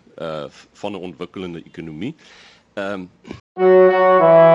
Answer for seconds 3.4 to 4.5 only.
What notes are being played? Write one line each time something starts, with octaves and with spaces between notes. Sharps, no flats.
F#3 F#4
F#3 F#4
E3 E4